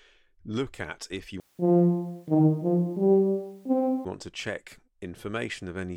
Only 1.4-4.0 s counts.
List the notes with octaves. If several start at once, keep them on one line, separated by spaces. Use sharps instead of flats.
F3
D#3
F3
G3
C4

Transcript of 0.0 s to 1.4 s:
look at if you